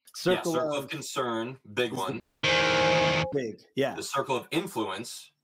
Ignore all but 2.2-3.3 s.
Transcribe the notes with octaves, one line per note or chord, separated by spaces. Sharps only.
E2 D#3 C5 G#5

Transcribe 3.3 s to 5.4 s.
Big, yeah. The circle of influence.